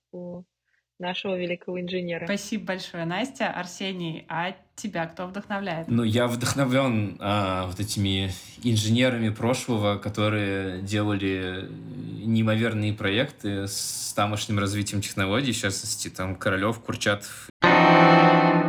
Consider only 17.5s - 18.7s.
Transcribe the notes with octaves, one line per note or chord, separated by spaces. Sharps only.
E3 F3 C4 D4 D#4 F#4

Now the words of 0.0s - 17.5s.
у нашего великого инженера. Спасибо большое, Настя. Арсений, а тебя кто вдохновляет? Ну, я вдохновлен а, вот этими инженерами прошлого, которые делали неимоверные проекты с тамошним развитием технологий. В частности, там Королев, Курчатов